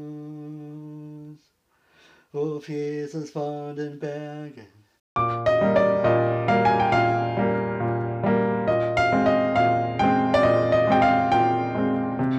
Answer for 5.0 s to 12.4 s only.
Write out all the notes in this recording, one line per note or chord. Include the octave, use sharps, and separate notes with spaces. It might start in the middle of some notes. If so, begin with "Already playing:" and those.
A#2 D6
D#5
G3 A#3
D5
A#2 D#5
G3 A#3 F5
G#5
G5
A#2 F5
G3 A#3
A#2
G3 A#3
A#2 D#5
F5
G#3 C4
D#5
A#2 F5
G#3 C4 G5
D5
A#2 D#5
D#5
G#3 C4 G5
F5
A#2 G5
G#3 C4
C3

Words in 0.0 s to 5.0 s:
Ruf Jesus von den Bergen,